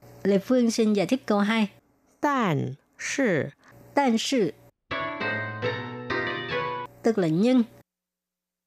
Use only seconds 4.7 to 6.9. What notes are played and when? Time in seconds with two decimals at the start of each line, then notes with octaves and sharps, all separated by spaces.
4.91 D4 E4 C#5
5.20 A2 D#4 C5 F#5
5.62 B2 A4 A#5
6.10 D#4 F4 G4
6.27 D5 D#5
6.49 B4 C#5 G#5 A5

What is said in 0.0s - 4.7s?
Lê Phương xin giải thích câu 2. 但是但是